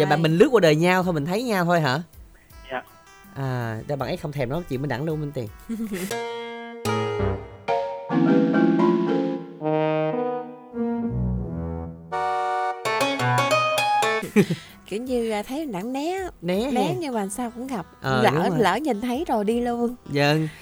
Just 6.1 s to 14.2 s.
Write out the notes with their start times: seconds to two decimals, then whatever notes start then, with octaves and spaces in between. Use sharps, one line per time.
6.11 A#3
6.85 A2 G#4 A#4
7.19 C2 G2
7.68 A#4 C#5 F5 G5 A#5
8.09 D#3 F3 A#3 C4 C#4 E4
8.26 G#3 A3 C#4 G4 B4
8.53 F3 G#3 A3 C#4 E4 F4
8.79 F#3 A3 D4 F4 B5 C6
9.06 E3 C#4 A4 A#4 C5
9.62 D#3
10.13 B3
10.74 A#3
11.09 B1
11.44 E2
12.12 F#4 A#4 D5 F#5
12.85 A3
13.01 C#4
13.19 B2
13.38 C#4
13.51 D#5
13.78 G#5
14.02 A3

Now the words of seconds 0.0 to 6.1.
Giờ bạn mình lướt qua đời nhau thôi mình thấy nhau thôi hả? À để bạn ấy không thèm nói chuyện với đẳng đâu minh tiền.